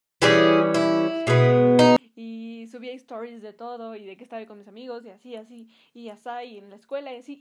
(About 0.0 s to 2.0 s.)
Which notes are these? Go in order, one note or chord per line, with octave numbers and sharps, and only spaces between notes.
E3 G3 C#4 E4 G#4
E4
B2 G#3 B3
D#4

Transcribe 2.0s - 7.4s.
y subía stories de todo y de que estaba con mis amigos y así, así y así y en la escuela y así.